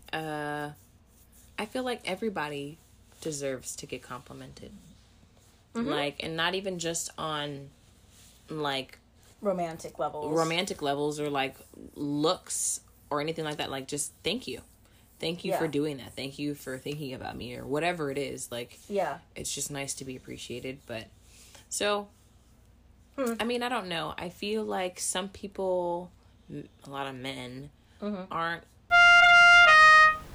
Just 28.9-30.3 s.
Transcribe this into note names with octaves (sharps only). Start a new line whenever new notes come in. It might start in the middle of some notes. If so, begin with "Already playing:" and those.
Already playing: F5
F5
D#5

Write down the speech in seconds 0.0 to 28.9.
Uh, I feel like everybody deserves to get complimented. Like, and not even just on like Romantic levels. romantic levels or like looks or anything like that. Like, just thank you. Thank you for doing that. Thank you for thinking about me or whatever it is. Like, Yeah. it's just nice to be appreciated but so Hmm. i mean i don't know i feel like some people a lot of men Mm-hmm. aren't